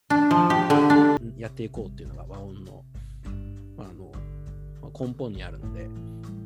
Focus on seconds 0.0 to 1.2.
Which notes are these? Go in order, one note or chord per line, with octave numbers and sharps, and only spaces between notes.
D4
F3
G4
D3
D4